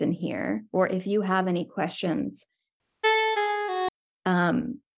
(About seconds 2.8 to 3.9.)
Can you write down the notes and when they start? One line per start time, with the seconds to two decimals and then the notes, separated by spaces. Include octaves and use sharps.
3.04 A4
3.36 G#4
3.68 F#4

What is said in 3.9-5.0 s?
um,